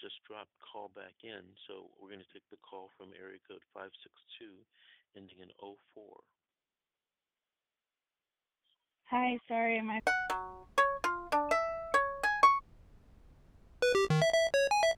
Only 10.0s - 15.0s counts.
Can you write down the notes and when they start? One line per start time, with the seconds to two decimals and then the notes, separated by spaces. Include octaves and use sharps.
10.07 F#5
10.30 F#3
10.78 C#5
11.04 F4
11.32 D4
11.51 E5
11.94 C#5
12.23 G#5
12.43 C#6
13.82 B4
13.95 G4
14.10 D#3
14.22 E5
14.34 E5
14.54 C#5
14.71 G#5
14.83 E5